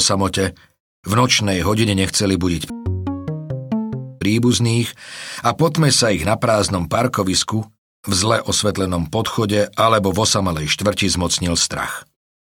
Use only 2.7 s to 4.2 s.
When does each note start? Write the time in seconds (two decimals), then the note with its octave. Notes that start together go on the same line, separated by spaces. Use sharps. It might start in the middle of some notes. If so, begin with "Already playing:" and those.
Already playing: A#3
2.86 F#2
3.07 C#4
3.28 D#3
3.50 C3
3.72 A3
3.93 C3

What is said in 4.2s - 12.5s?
príbuzných a potme sa ich na prázdnom parkovisku, v zle osvetlenom podchode alebo v osamelej štvrti zmocnil strach.